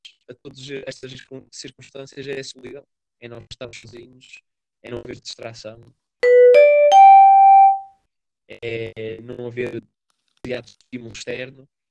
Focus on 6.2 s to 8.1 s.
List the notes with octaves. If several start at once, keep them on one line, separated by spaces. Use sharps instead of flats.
B4
D5
G5